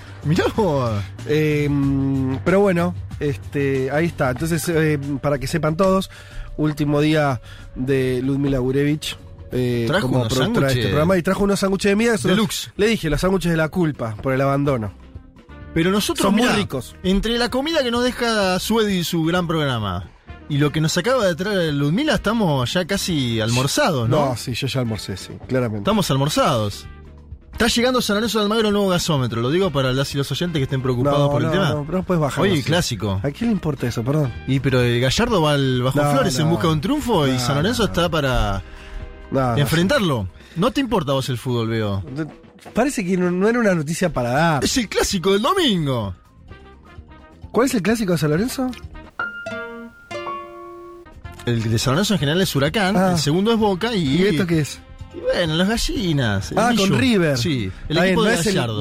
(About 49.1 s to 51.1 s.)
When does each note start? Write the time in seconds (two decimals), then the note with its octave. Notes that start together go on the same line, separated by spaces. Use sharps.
49.19 F6
49.46 A#3 E5
50.11 F4 D5
50.26 C#6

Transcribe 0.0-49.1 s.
Mirá vos. Eh, pero bueno, este, ahí está. Entonces, eh, para que sepan todos, último día de Ludmila Gurevich. eh, Trajo como unos productora de este programa y trajo unos sándwiches de los- Deluxe. le dije, los sándwiches de la culpa por el abandono. Pero nosotros Son muy ricos. Entre la comida que nos deja Suedi y su gran programa y lo que nos acaba de traer Ludmila, estamos ya casi almorzados, ¿no? No, sí, yo ya almorcé, sí, claramente. Estamos almorzados. Está llegando San Lorenzo de Almagro el nuevo gasómetro, lo digo para las y los oyentes que estén preocupados No, por el no, tema. no, pero no puedes bajar. Oye, clásico. ¿A quién le importa eso? Perdón. Y pero eh, Gallardo va al Bajo No, Flores en no. busca de un triunfo y No, San Lorenzo no. está para No, no, enfrentarlo. No te importa a vos el fútbol, veo. Parece que no, no era una noticia para dar. Es el clásico del domingo. ¿Cuál es el clásico de San Lorenzo?